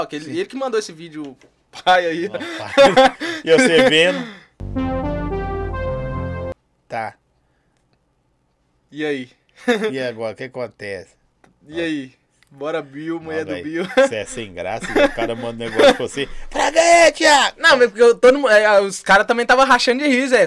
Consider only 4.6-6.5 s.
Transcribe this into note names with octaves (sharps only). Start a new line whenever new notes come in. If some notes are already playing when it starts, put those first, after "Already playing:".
Already playing: G1
F2 C4
G1 D4
F2 G4
G1
C5
C3
F2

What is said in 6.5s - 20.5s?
Tá. E aí? E agora, o que acontece? E aí? Bora, Bill, mulher do Não, Bill. Você é sem graça, o cara manda um negócio pra você. Traga aí, Thiago! Não, mas porque eu, todo, é, os caras também tava rachando de rir, Zé.